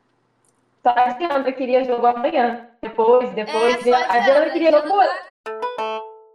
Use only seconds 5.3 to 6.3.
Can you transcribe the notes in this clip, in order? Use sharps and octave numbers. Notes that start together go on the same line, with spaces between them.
A3
B4
A3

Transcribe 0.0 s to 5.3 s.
Só a Diana queria jogo amanhã. Depois, depois. É, a Diana queria jogo,